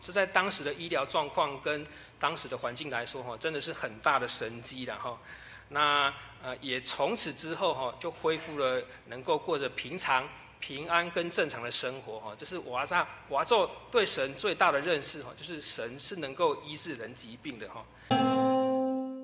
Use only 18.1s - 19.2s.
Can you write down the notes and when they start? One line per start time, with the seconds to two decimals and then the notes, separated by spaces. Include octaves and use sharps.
18.11 C4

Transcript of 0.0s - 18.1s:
这在当时的医疗状况跟当时的环境来说，哈，真的是很大的神迹了，哈。那呃，也从此之后，哈，就恢复了能够过着平常、平安跟正常的生活，哈。这是我阿祖，我阿祖对神最大的认识，哈，就是神是能够医治人疾病的，哈。